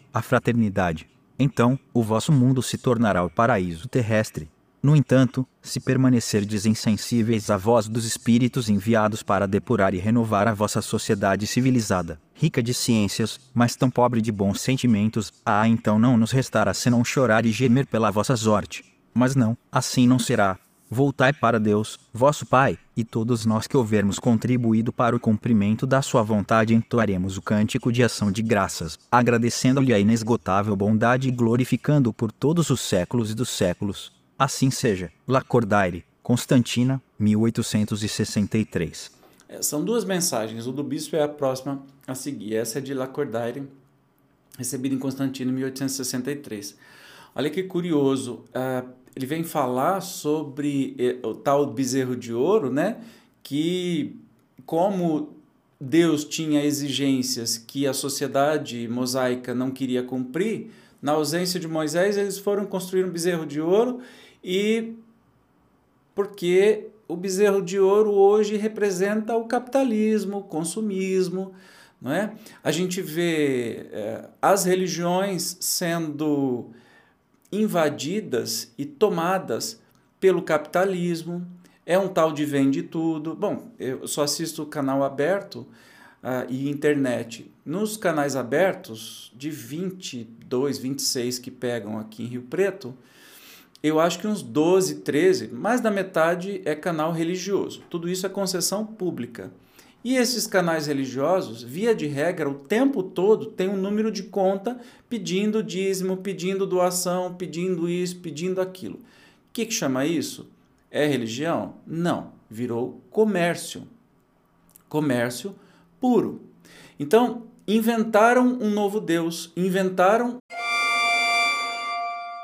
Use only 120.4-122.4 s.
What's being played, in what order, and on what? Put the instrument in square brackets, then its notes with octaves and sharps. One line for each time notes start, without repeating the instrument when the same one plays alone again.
[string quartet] F5 D6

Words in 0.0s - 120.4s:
à fraternidade. Então, o vosso mundo se tornará o paraíso terrestre. No entanto, se permanecerdes insensíveis à voz dos espíritos enviados para depurar e renovar a vossa sociedade civilizada, rica de ciências, mas tão pobre de bons sentimentos, ah, então não nos restará senão chorar e gemer pela vossa sorte. Mas não, assim não será. Voltai para Deus, vosso Pai, e todos nós que houvermos contribuído para o cumprimento da Sua vontade entoaremos o cântico de ação de graças, agradecendo-lhe a inesgotável bondade e glorificando-o por todos os séculos dos séculos. Assim seja. Lacordaire, Constantina, 1863. É, são duas mensagens. O do bispo é a próxima a seguir. Essa é de Lacordaire, recebida em Constantina, em 1863. Olha que curioso. Uh, ele vem falar sobre eh, o tal bezerro de ouro, né? Que como Deus tinha exigências que a sociedade mosaica não queria cumprir, na ausência de Moisés, eles foram construir um bezerro de ouro e porque o bezerro de ouro hoje representa o capitalismo, o consumismo, não é? A gente vê é, as religiões sendo invadidas e tomadas pelo capitalismo. É um tal de vende tudo. Bom, eu só assisto o canal aberto uh, e internet. Nos canais abertos, de 22, 26 que pegam aqui em Rio Preto, eu acho que uns 12, 13, mais da metade é canal religioso. Tudo isso é concessão pública. E esses canais religiosos, via de regra, o tempo todo tem um número de conta pedindo dízimo, pedindo doação, pedindo isso, pedindo aquilo. O que, que chama isso? É religião? Não, virou comércio. Comércio puro. Então, inventaram um novo Deus, inventaram